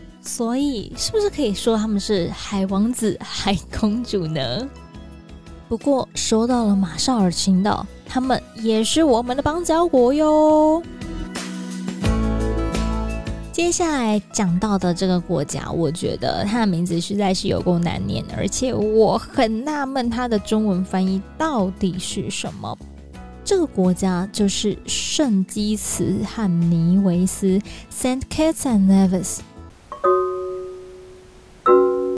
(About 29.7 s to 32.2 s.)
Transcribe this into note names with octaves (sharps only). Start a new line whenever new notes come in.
C#6
F#4 C#5 D#6
C#4 F#4 B4 E6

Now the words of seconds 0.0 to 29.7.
所以是不是可以说他们是海王子、海公主呢？不过说到了马绍尔群岛，他们也是我们的邦交国哟。接下来讲到的这个国家，我觉得它的名字实在是有够难念，而且我很纳闷它的中文翻译到底是什么。这个国家就是圣基茨和尼维斯 （Saint Kitts and Nevis）。